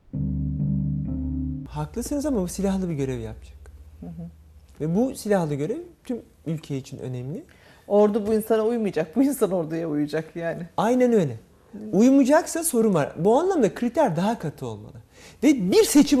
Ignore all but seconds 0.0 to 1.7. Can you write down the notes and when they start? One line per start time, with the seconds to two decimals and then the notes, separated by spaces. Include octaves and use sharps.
0.13 D2 D3 G3 C4
0.59 D2 D3 G3 C4
1.05 D2 D3 G3 C4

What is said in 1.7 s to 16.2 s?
Haklısınız ama bu silahlı bir görev yapacak. Hı hı. Ve bu silahlı görev tüm ülke için önemli. Ordu bu insana uymayacak. Bu insan orduya uyacak yani. Aynen öyle. Uymayacaksa sorun var. Bu anlamda kriter daha katı olmalı. Ve bir seçim